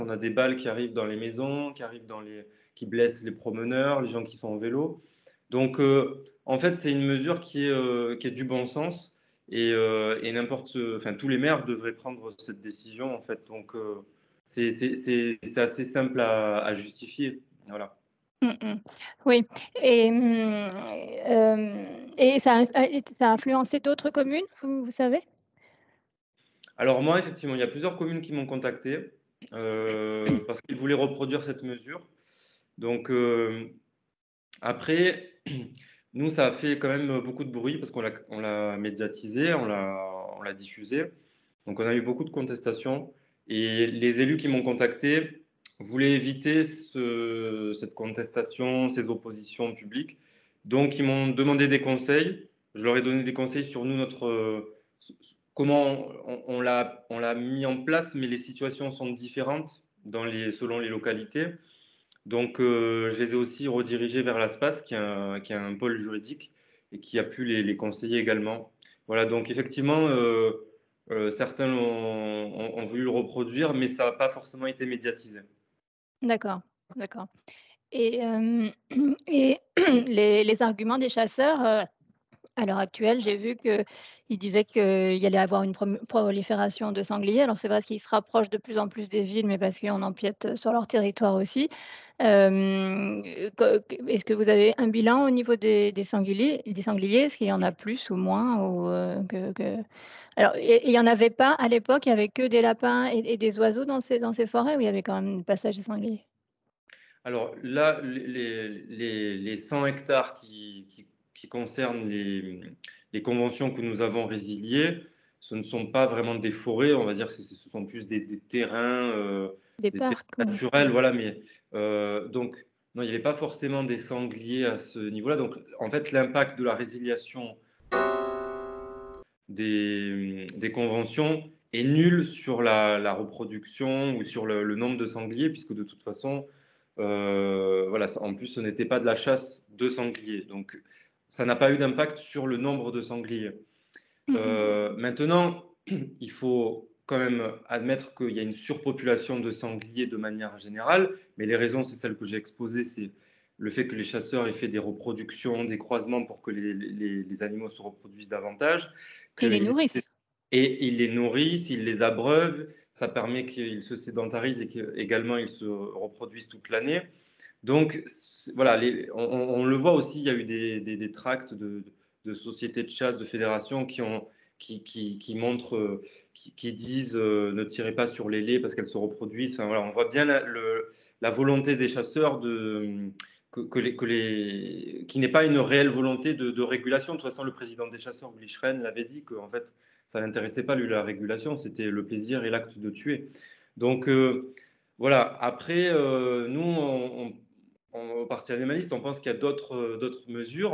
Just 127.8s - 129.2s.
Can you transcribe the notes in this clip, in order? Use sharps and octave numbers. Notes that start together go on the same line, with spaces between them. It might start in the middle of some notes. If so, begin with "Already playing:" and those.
C3 B3 C#4 F#4